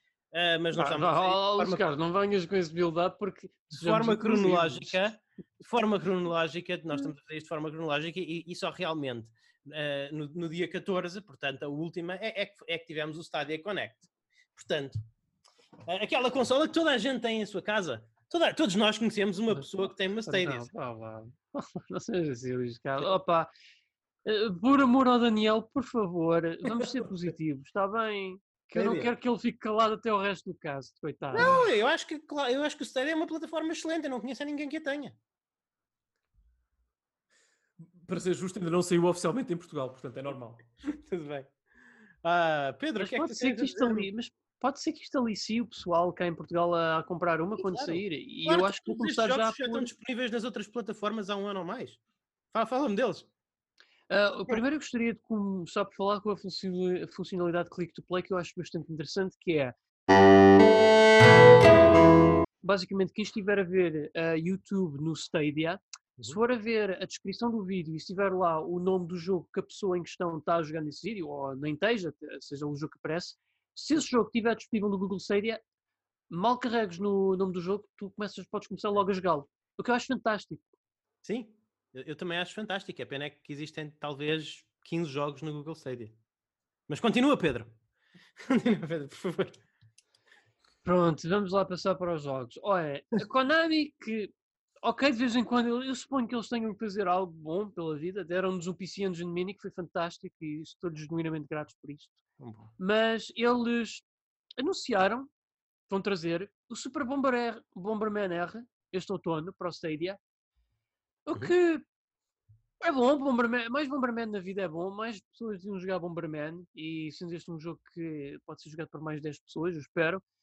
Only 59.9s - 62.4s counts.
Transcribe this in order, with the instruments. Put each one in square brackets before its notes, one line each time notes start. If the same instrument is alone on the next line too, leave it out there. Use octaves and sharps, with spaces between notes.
[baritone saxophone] G2
A3
[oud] B2 E3
F2 G#3 E4
[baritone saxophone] E3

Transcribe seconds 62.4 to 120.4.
basicamente quem estiver a ver ah, YouTube no Stadia, se Uhum. for a ver a descrição do vídeo e estiver lá o nome do jogo que a pessoa em questão está a jogar nesse vídeo, ou nem esteja, seja o jogo que aparece, se esse jogo estiver disponível no Google Stadia, mal carregues no nome do jogo, tu começas, podes começar logo a jogá-lo. O que eu acho fantástico. Sim, eu, eu também acho fantástico. A pena é que existem talvez 15 jogos no Google Stadia. Mas continua, Pedro. Continua, Pedro, por favor. Pronto, vamos lá passar para os jogos. Olha, a Konami que, ok, de vez em quando, eu, eu suponho que eles tenham que fazer algo bom pela vida, deram-nos um PC Engine Mini que foi fantástico e estou genuinamente gratos por isto. Mas eles anunciaram, vão trazer o Super Bomber R, Bomberman R este outono para o Stadia, o Uhum. que é bom, Bomberman, mais Bomberman na vida é bom, mais pessoas deviam jogar Bomberman e sendo este um jogo que pode ser jogado por mais de 10 pessoas, eu espero,